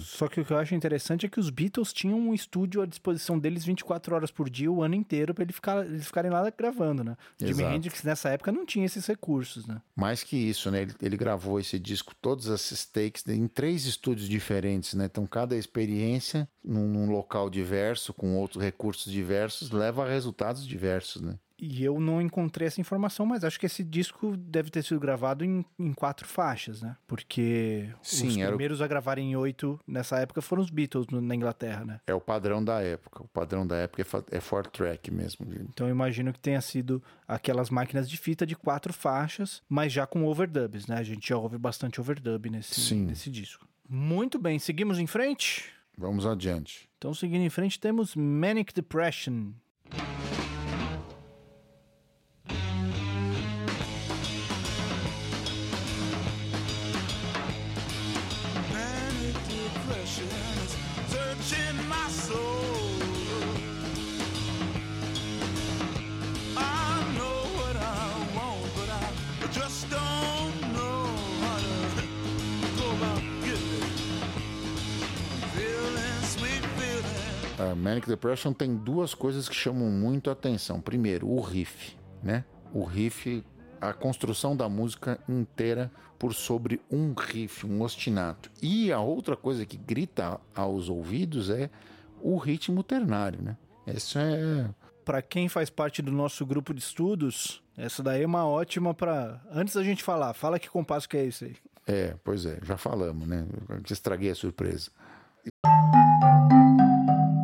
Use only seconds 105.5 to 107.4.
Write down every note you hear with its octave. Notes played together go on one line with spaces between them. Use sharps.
D#3 A5
B3 G#5
D3 G5
C4 G5
G3 F#5
D#3 F#5